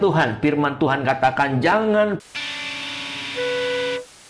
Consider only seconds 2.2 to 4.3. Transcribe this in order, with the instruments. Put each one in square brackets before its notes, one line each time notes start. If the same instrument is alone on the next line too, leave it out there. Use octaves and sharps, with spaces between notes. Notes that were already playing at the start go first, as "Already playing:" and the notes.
[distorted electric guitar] C#3 D4
[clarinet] B4